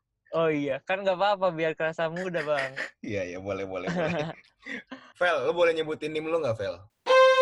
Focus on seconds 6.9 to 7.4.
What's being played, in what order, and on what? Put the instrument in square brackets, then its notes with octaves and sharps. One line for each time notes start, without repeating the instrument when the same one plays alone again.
[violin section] C5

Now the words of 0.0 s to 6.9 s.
Oh iya, kan nggak apa-apa biar kerasa muda, Bang. Iya, iya, boleh, boleh, boleh. Vel, lu boleh nyebutin NIM lu nggak, Vel?